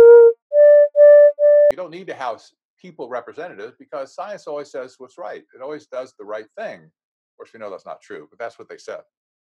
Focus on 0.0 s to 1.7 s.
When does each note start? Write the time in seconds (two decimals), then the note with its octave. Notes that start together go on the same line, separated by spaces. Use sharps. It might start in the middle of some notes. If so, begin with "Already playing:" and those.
Already playing: A#4
0.53 D5
0.96 D5
1.40 D5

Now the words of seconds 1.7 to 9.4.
You don't need to have people representatives because science always says what's right. It always does the right thing. Of course, we know that's not true, but that's what they said.